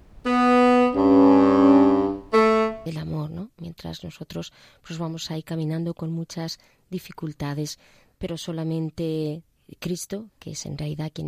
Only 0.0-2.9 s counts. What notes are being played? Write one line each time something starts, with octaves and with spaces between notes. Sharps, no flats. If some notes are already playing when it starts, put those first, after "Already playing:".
B3
G2 C#4
A3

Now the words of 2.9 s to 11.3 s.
el amor, ¿no? Mientras nosotros pues vamos ahí caminando con muchas dificultades, pero solamente Cristo, que es en realidad quien